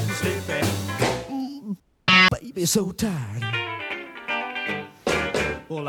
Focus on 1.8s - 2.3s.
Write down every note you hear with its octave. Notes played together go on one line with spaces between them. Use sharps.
F#3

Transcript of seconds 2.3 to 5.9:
baby, so tired. Well,